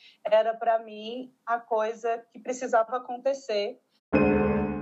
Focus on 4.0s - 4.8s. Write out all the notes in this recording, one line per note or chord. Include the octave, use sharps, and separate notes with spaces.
E1 D2 D3 C5 D#7